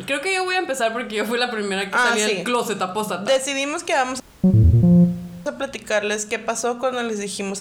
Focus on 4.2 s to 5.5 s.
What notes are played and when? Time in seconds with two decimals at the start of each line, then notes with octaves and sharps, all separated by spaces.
4.44 F#3
4.53 A2
4.63 E2
4.73 A#2
4.83 F3